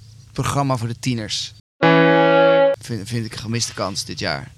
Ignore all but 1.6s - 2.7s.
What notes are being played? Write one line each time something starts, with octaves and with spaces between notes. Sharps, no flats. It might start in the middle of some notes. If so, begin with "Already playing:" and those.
E3 C#4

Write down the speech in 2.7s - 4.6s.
vind, vind ik een gemiste kans dit jaar.